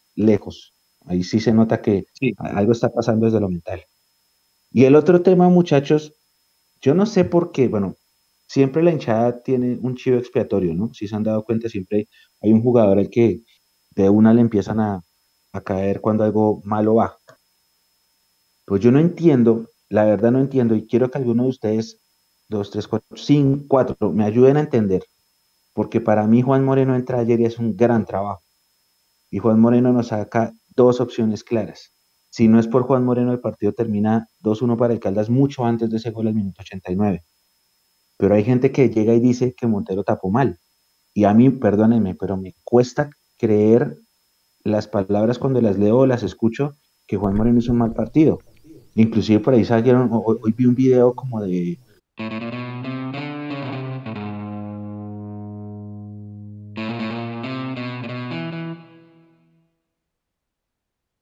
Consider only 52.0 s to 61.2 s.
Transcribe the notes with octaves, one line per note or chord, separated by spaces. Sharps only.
A2
A2
A#2
B2
C3
C#3
D3
C#3
B2
C3
A2
G#2
A2
A#2
A2
A#2
C3
B2
A#2
B2
E3
E3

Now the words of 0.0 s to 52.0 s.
lejos. Ahí sí se nota que algo está pasando desde lo mental. Y el otro tema, muchachos, yo no sé por qué, bueno, siempre la hinchada tiene un chivo expiatorio, ¿no? Si se han dado cuenta, siempre hay un jugador al que de una le empiezan a, a caer cuando algo malo va. Pues yo no entiendo la verdad no entiendo y quiero que alguno de ustedes, dos, tres, cuatro, cinco, cuatro, me ayuden a entender, porque para mí Juan Moreno entra ayer y es un gran trabajo. Y Juan Moreno nos saca dos opciones claras. Si no es por Juan Moreno, el partido termina 2-1 para el Caldas mucho antes de ese gol al minuto 89. Pero hay gente que llega y dice que Montero tapó mal. Y a mí, perdónenme, pero me cuesta creer las palabras cuando las leo o las escucho que Juan Moreno hizo un mal partido. Inclusive por ahí salieron, hoy, vi un video como de,